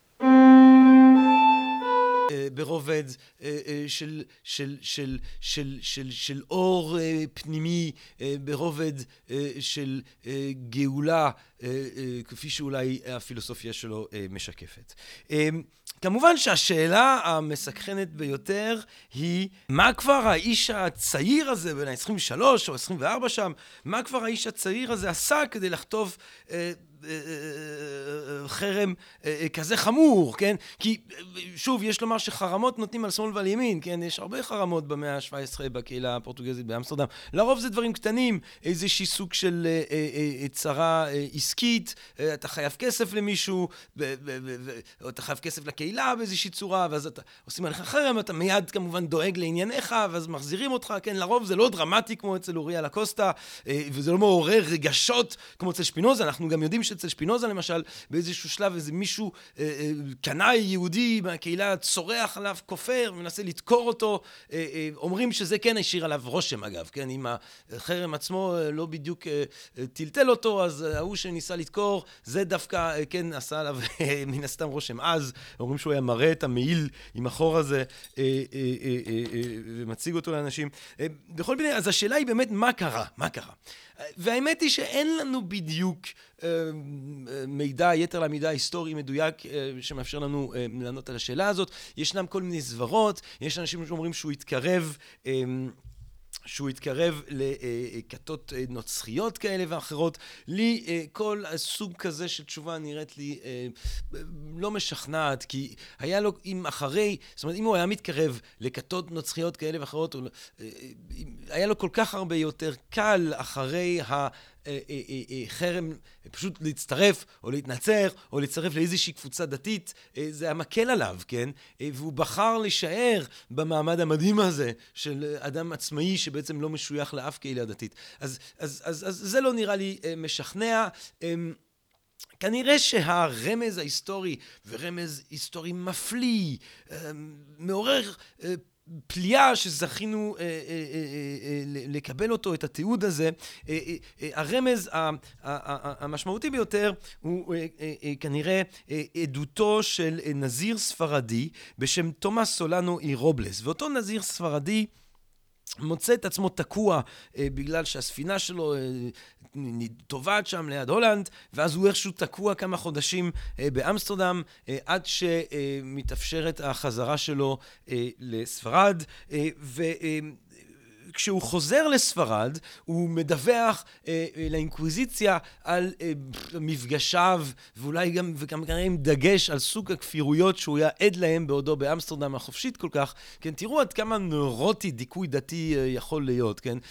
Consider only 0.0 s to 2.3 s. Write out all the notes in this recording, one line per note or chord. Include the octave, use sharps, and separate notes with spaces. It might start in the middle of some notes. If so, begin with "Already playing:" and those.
C4
C4
A5
B4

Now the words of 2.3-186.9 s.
ברובד uh, uh, של, של, של, של, של, של אור uh, פנימי, uh, ברובד uh, של uh, גאולה, uh, uh, כפי שאולי הפילוסופיה שלו uh, משקפת. Uh, כמובן שהשאלה המסקרנת ביותר היא, מה כבר האיש הצעיר הזה, בן ה-23 או 24 שם, מה כבר האיש הצעיר הזה עשה כדי לחטוף אה, חרם כזה חמור, כן? כי שוב, יש לומר שחרמות נותנים על שמאל ועל ימין, כן? יש הרבה חרמות במאה ה-17 בקהילה הפורטוגזית באמסטרדם. לרוב זה דברים קטנים, איזשהי סוג של צרה עסקית, אתה חייב כסף למישהו, או אתה חייב כסף לקהילה באיזושהי צורה, ואז אתה עושים עליך חרם, אתה מיד כמובן דואג לענייניך, ואז מחזירים אותך, כן? לרוב זה לא דרמטי כמו אצל אוריה לקוסטה, וזה לא מעורר רגשות כמו אצל שפינוזה, אנחנו גם יודעים שאצל שפינוזה למשל, באיזשהו שלב איזה מישהו, אה, אה, קנאי יהודי מהקהילה צורח עליו, כופר, מנסה לדקור אותו. אה, אה, אומרים שזה כן השאיר עליו רושם אגב, כן? אם החרם עצמו אה, לא בדיוק אה, אה, טלטל אותו, אז ההוא שניסה לדקור, זה דווקא אה, כן עשה עליו אה, מן הסתם רושם עז. אומרים שהוא היה מראה את המעיל עם החור הזה אה, אה, אה, אה, אה, ומציג אותו לאנשים. אה, בכל מיני, אז השאלה היא באמת מה קרה? מה קרה? והאמת היא שאין לנו בדיוק אה, מידע, יתר למידע היסטורי מדויק אה, שמאפשר לנו אה, לענות על השאלה הזאת. ישנם כל מיני סברות, יש אנשים שאומרים שהוא התקרב שהוא התקרב לכתות נוצריות כאלה ואחרות. לי כל סוג כזה של תשובה נראית לי לא משכנעת, כי היה לו, אם אחרי, זאת אומרת, אם הוא היה מתקרב לכתות נוצריות כאלה ואחרות, היה לו כל כך הרבה יותר קל אחרי ה... אה, אה, אה, חרם, פשוט להצטרף או להתנצר או להצטרף לאיזושהי קבוצה דתית, זה היה מקל עליו, כן? והוא בחר להישאר במעמד המדהים הזה של אדם עצמאי שבעצם לא משוייך לאף קהילה דתית. אז, אז, אז, אז זה לא נראה לי משכנע. אמ, כנראה שהרמז ההיסטורי, ורמז היסטורי מפליא, אמ, מעורר פליאה שזכינו אה, אה, אה, לקבל אותו, את התיעוד הזה. הרמז המשמעותי ביותר הוא כנראה עדותו של נזיר ספרדי בשם תומאס סולנו אירובלס. ואותו נזיר ספרדי מוצא את עצמו תקוע אה, בגלל שהספינה שלו אה, טובעת שם ליד הולנד, ואז הוא איכשהו תקוע כמה חודשים אה, באמסטרדם, אה, עד שמתאפשרת החזרה שלו אה, לספרד. אה, ו... אה, כשהוא חוזר לספרד, הוא מדווח אה, אה, לאינקוויזיציה על אה, מפגשיו, ואולי גם, וגם כנראה עם דגש על סוג הכפירויות שהוא היה עד להם בעודו באמסטרדם החופשית כל כך. כן, תראו עד כמה נורוטי דיכוי דתי אה, יכול להיות, כן?